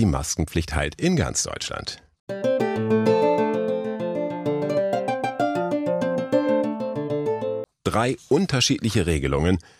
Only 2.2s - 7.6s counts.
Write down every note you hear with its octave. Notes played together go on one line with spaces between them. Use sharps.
G3
C4
A3 G4
A2
A3
F3 A4
D4
A3
F3
C4
A3
F3
D4
F3
D3
G3
D5
G3
C4 F5
C4 G5
C4 G5
D4 F5
F3
D4
F3
C4
C4
D4 C5
A3
A3
C4
D3
D3
A2 A4
C4